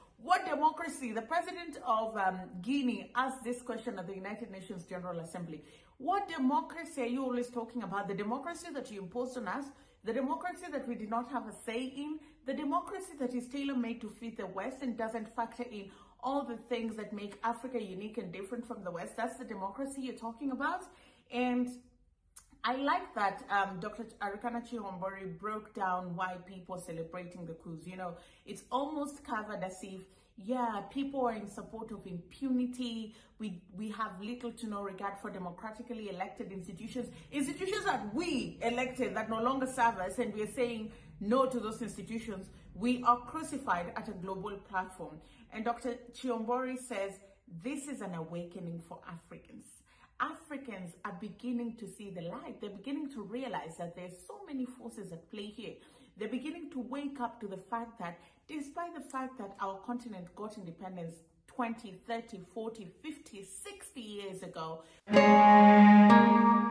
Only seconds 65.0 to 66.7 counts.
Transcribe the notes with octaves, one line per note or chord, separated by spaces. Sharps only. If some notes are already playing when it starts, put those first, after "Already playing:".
G#3 G#4 C#5
A#3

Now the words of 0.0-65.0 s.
What democracy? The president of um, Guinea asked this question at the United Nations General Assembly. What democracy are you always talking about? The democracy that you imposed on us the democracy that we did not have a say in, the democracy that is tailor-made to fit the West and doesn't factor in all the things that make Africa unique and different from the West. That's the democracy you're talking about. And I like that um, Dr. Arikana Chihombori broke down why people are celebrating the coups. You know, it's almost covered as if yeah, people are in support of impunity. We we have little to no regard for democratically elected institutions, institutions that we elected that no longer serve us, and we're saying no to those institutions. We are crucified at a global platform. And Dr. Chihombori says this is an awakening for Africans. Africans are beginning to see the light. They're beginning to realize that there's so many forces at play here. They're beginning to wake up to the fact that despite the fact that our continent got independence 20, 30, 40, 50, 60 years ago,